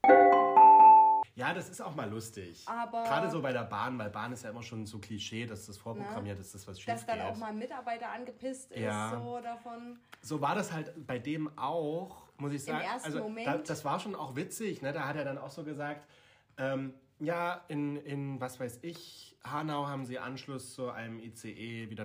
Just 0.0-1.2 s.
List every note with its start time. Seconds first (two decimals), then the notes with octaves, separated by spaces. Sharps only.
0.04 G5
0.08 D4 G4 C5 F5
0.32 C6
0.56 A5
0.79 A5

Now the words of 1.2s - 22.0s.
Ja, das ist auch mal lustig. Aber- Gerade so bei der Bahn, weil Bahn ist ja immer schon so Klischee, dass das vorprogrammiert ist, dass was schief Dass dann geht. auch mal ein Mitarbeiter angepisst ist, Ja. so davon. So war das halt bei dem auch, muss ich sagen. ersten also, Moment. Da, das war schon auch witzig, ne? Da hat er dann auch so gesagt, ähm, ja, in, in, was weiß ich, Hanau haben sie Anschluss zu einem ICE wieder